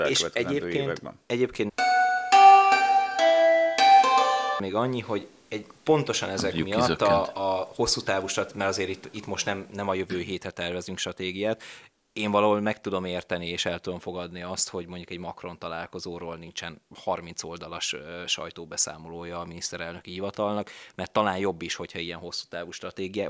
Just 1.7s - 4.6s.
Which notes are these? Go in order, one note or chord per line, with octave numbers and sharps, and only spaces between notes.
F#5
G4
G5
E4
G5
C5
D5